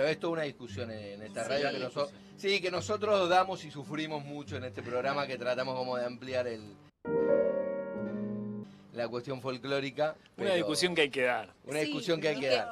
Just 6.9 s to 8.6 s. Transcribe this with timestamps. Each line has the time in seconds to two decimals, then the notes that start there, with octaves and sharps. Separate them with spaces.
7.05 D#3 G3 A#3 A#4
7.16 C5
7.29 C#5
7.94 A#2 G#3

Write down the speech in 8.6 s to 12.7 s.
la cuestión folclórica. Una discusión que hay que dar. Una Sí, discusión que hay que, que- dar.